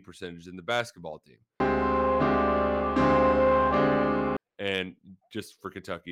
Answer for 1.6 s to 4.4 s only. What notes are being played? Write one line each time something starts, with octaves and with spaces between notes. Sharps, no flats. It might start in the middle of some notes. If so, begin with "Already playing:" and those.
Already playing: D2 D3 G#3 C4 G4
C5
D2 D3 G#3 C4 G4 D5
D2 D3 G#3 C4 G4 C5
C5
D2 D3 G#3 C4 G4 D5